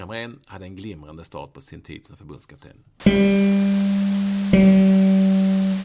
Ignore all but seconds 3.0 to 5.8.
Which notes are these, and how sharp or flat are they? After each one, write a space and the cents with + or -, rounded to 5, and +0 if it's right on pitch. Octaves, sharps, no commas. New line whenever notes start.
G3 +15
G3 -35